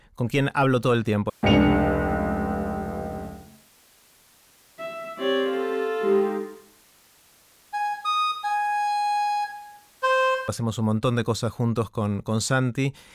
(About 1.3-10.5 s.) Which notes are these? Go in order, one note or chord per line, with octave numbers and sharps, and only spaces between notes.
F1 C#2 C3 D4 C#7 F7
E5
C4 G4 C#5 D5
F4 A4
G#3 D#4 G4
G#5
D#6
G#5
C5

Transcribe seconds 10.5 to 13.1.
Hacemos un montón de cosas juntos con, con Santi